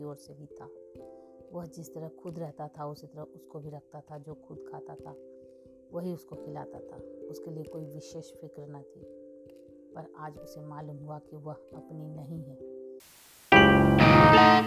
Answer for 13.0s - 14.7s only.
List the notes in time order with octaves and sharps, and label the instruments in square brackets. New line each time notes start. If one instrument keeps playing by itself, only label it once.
[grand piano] F#1 C#2 F#7 [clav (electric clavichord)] C#3 G4 G5
[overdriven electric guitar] D#2 A#2 [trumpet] D#4
[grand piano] A2 A5 F7 [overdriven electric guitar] A4 F#5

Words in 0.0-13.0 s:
ओर से भी था। वह जिस तरह खुद रहता था, उसी तरह उसको भी रखता था, जो खुद खाता था, वही उसको खिलाता था। उसके लिए कोई विशेष फ़िक्र न थी। पर आज उसे मालूम हुआ कि वह अपनी नहीं है।